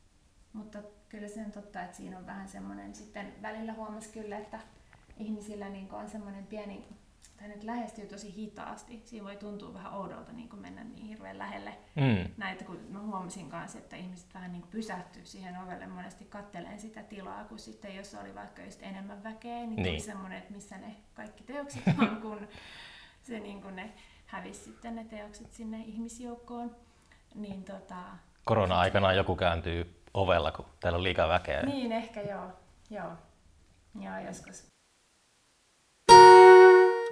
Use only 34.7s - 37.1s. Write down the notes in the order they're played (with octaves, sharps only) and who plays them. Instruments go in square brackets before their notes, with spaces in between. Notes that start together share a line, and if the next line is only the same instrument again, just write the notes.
[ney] F#4 [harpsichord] A#4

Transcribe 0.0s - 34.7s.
Mutta kyllä se on totta, että siinä on vähän semmoinen, sitten välillä huomasi kyllä, että ihmisillä niin on semmoinen pieni, tai nyt lähestyy tosi hitaasti. Siinä voi tuntua vähän oudolta niin mennä niin hirveän lähelle Mm. näitä, kun mä huomasin kanssa, että ihmiset vähän niin pysähtyy siihen ovelle monesti katteleen sitä tilaa, kun sitten jos oli vaikka just enemmän väkeä, niin, niin. tuli semmoinen, että missä ne kaikki teokset on, kun se niin kuin ne hävisi sitten ne teokset sinne ihmisjoukkoon. Niin tota, Korona-aikana joku kääntyy ovella, kun täällä on liikaa väkeä. niin ehkä joo, joo. Ja joskus